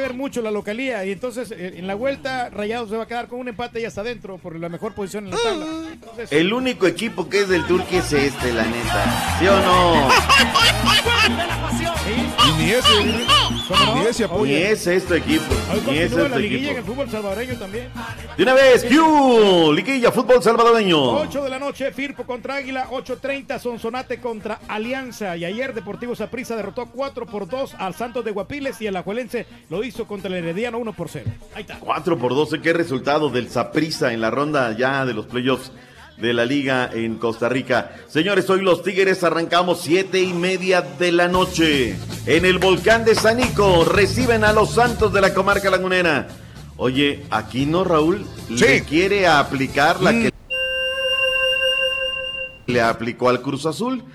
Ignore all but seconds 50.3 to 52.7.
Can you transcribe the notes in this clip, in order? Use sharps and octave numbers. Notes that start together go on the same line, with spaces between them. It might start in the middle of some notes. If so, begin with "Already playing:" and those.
C5 F7